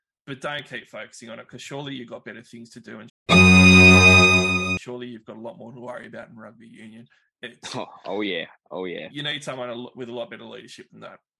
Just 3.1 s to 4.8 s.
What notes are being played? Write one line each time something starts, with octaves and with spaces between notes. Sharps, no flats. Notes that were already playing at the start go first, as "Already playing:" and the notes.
F#2 D#6